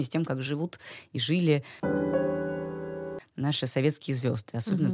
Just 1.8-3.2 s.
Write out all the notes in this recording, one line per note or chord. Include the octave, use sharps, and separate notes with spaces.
E2 D3 G3 C#4 B4
C#5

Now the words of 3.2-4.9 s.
наши советские звезды. Особенно mm-hmm.